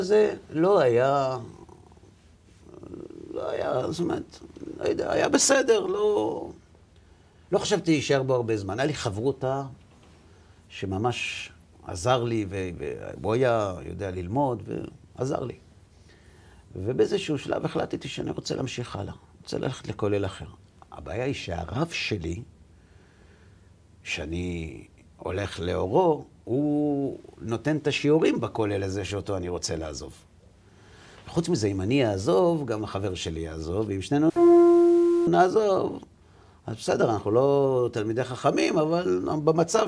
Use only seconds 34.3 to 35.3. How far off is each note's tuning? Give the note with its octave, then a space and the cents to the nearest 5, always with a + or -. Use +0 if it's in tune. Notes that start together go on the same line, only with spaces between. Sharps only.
F4 -25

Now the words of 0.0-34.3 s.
הזה לא היה, לא היה, זאת אומרת, לא יודע, היה בסדר, לא, לא חשבתי להישאר בו הרבה זמן. היה לי חברותה שממש עזר לי, והוא היה יודע ללמוד, ועזר לי. ובאיזשהו שלב החלטתי שאני רוצה להמשיך הלאה, רוצה ללכת לכולל אחר. הבעיה היא שהרב שלי, שאני הולך לאורו, הוא נותן את השיעורים בכולל הזה שאותו אני רוצה לעזוב. חוץ מזה, אם אני אעזוב, גם החבר שלי יעזוב, ואם שנינו